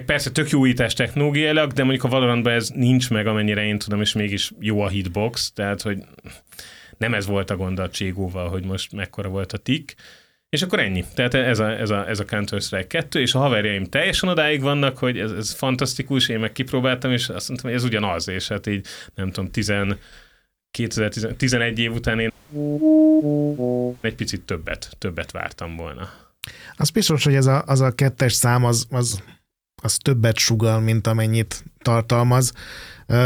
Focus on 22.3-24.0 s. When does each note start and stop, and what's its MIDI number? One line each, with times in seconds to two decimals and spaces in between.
22.51 22.79 50
22.80 23.20 63
23.22 23.51 50
23.58 23.88 47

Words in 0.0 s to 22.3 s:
persze tök jó újítás technológiailag, de mondjuk a Valorantban ez nincs meg, amennyire én tudom, és mégis jó a hitbox, tehát hogy nem ez volt a gond a Cségóval, hogy most mekkora volt a tik. És akkor ennyi. Tehát ez a, ez a, ez a Counter-Strike 2, és a haverjaim teljesen odáig vannak, hogy ez, ez fantasztikus, én meg kipróbáltam, és azt mondtam, hogy ez ugyanaz, és hát így nem tudom, 10, 2011 év után én